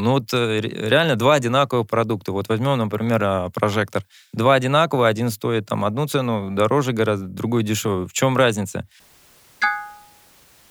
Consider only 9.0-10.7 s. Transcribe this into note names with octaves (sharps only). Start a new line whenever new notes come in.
G#5 D#6 F#6 G#6 C7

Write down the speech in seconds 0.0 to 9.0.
Ну вот э, реально два одинаковых продукта. Вот возьмем, например, а, прожектор. Два одинаковые, один стоит там одну цену дороже гораздо, другой дешевый. В чем разница?